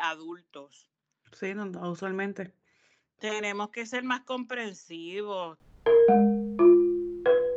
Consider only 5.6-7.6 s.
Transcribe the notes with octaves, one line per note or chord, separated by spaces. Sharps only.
A#4
G#3
F4
B4